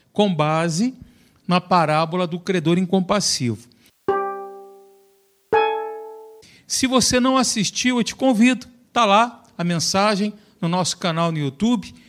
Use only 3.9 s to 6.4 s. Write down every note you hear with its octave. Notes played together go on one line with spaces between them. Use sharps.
G4
A4 G#5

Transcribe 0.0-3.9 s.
com base na parábola do credor incompassivo.